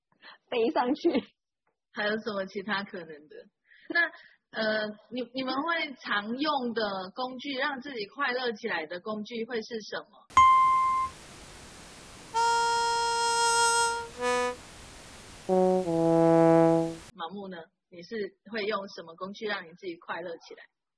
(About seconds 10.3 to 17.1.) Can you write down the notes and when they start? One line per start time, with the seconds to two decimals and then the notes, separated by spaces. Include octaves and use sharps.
10.37 C6
12.35 A#4
14.17 B3
15.49 F#3
15.86 E3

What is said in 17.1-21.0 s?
盲目呢？你是会用什么工具让你自己快乐起来？